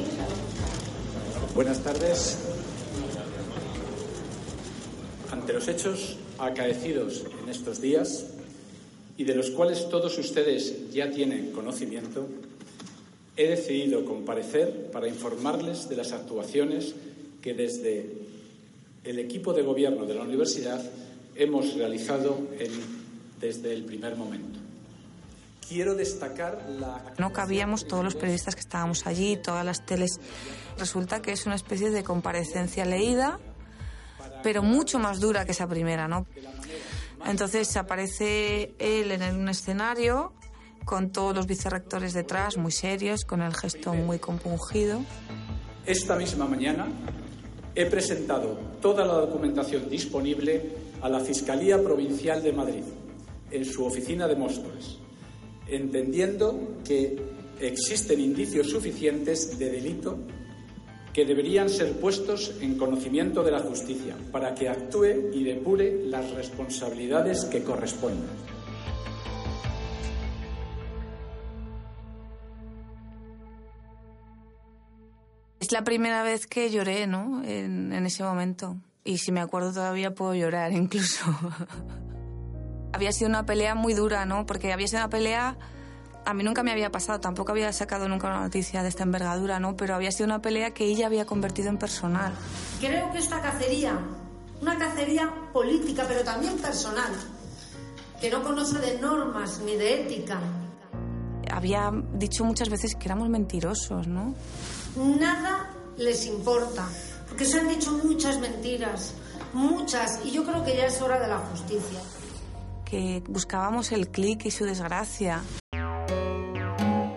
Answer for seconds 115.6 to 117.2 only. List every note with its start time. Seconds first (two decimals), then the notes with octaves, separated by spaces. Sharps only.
115.73 E2
116.08 F#3
116.55 G2
116.78 A2 G#3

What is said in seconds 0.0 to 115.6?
Buenas tardes. Ante los hechos acaecidos en estos días y de los cuales todos ustedes ya tienen conocimiento, he decidido comparecer para informarles de las actuaciones que desde el equipo de gobierno de la universidad hemos realizado desde el primer momento. Quiero destacar la... No cabíamos todos los periodistas que estábamos allí, todas las teles. Resulta que es una especie de comparecencia leída, pero mucho más dura que esa primera, ¿no? Entonces aparece él en un escenario con todos los vicerrectores detrás, muy serios, con el gesto muy compungido. Esta misma mañana he presentado toda la documentación disponible a la Fiscalía Provincial de Madrid, en su oficina de Móstoles entendiendo que existen indicios suficientes de delito que deberían ser puestos en conocimiento de la justicia para que actúe y depure las responsabilidades que correspondan. Es la primera vez que lloré, ¿no? En, en ese momento. Y si me acuerdo todavía puedo llorar incluso. había sido una pelea muy dura, ¿no? Porque había sido una pelea a mí nunca me había pasado, tampoco había sacado nunca una noticia de esta envergadura, ¿no? Pero había sido una pelea que ella había convertido en personal. Creo que esta cacería, una cacería política, pero también personal, que no conoce de normas ni de ética. Había dicho muchas veces que éramos mentirosos, ¿no? Nada les importa, porque se han dicho muchas mentiras, muchas, y yo creo que ya es hora de la justicia que buscábamos el clic y su desgracia.